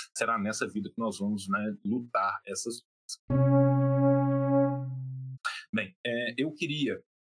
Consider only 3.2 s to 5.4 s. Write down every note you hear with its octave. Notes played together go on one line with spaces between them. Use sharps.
C3 C#4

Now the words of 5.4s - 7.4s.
Bem, é, eu queria